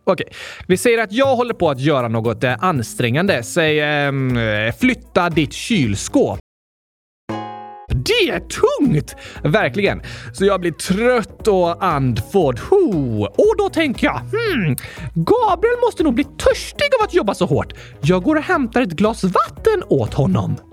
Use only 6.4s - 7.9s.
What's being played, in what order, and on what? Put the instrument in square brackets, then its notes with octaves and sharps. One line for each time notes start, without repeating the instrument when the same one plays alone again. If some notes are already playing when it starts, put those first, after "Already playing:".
[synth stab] A2 [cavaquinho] F#4 G#4 C5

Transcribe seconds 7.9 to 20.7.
Det är tungt! Verkligen. Så jag blir trött och andfådd. Ho. Och då tänker jag, hmm, Gabriel måste nog bli törstig av att jobba så hårt. Jag går och hämtar ett glas vatten åt honom.